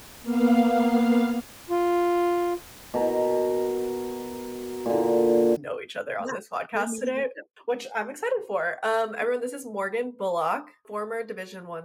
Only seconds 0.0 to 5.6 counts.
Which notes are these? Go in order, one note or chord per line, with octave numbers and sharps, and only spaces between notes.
A#3 B3 F5
F4
B2 A#4
A#2 D3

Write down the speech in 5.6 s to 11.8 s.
know each other on Yeah. this podcast today, which I'm excited for. Um, everyone, this is Morgan Bullock, former Division One